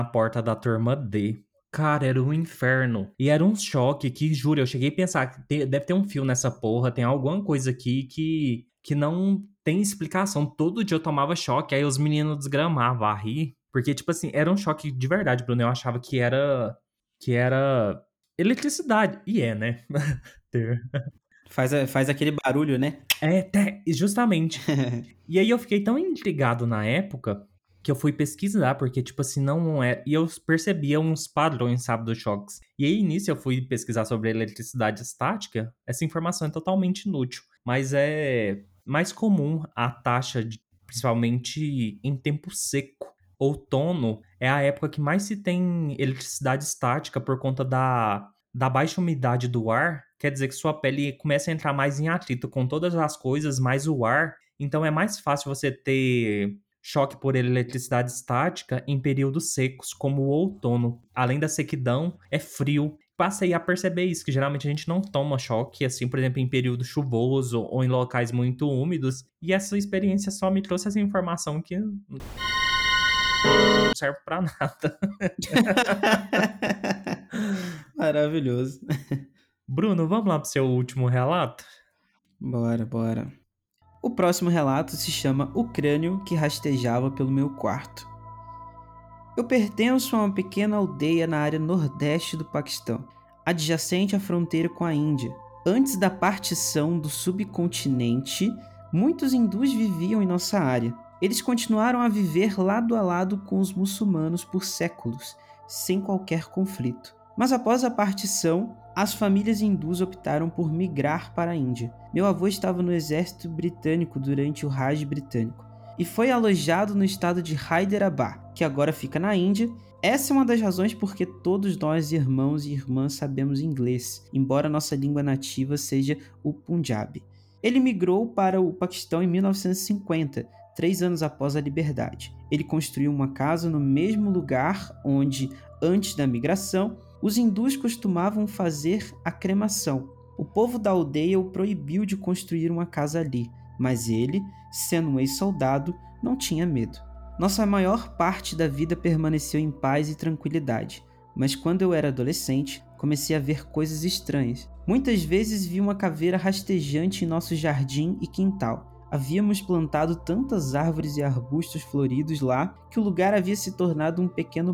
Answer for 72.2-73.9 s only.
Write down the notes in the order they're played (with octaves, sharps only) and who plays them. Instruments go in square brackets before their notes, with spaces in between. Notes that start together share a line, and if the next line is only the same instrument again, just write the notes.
[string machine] C6 F#6 A#6
[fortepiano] D3 B3 [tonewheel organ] G#3